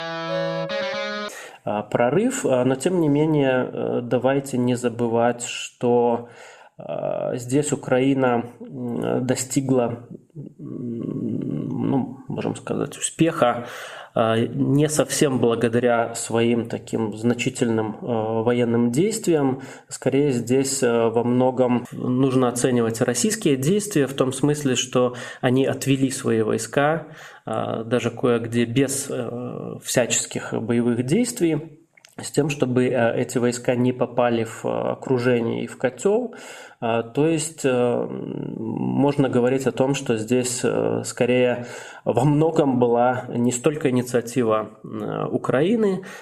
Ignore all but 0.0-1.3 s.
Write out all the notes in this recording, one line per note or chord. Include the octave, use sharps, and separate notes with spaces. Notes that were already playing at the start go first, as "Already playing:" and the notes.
Already playing: E3
C#5
G#3 C#5
G3
G#3